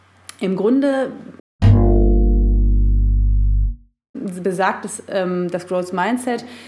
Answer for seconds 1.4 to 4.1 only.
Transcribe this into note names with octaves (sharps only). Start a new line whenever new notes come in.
G1 A#3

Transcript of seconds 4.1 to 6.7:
besagt es, ähm, das Growth Mindset,